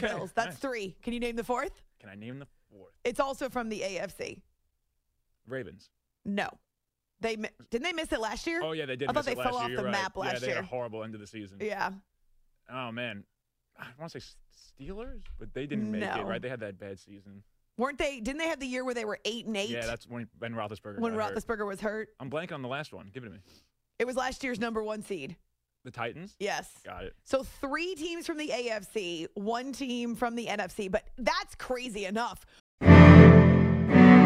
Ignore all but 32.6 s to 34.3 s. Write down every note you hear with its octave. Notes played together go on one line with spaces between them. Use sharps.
F2 C3 E3 A3 D4
G2 D3 F#3 B3